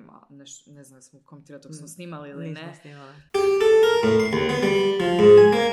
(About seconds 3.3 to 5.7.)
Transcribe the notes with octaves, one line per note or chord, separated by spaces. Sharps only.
G4
A4
A#4
A2
C6
D#2
B3
G3
F3
G#2
G#5
A#3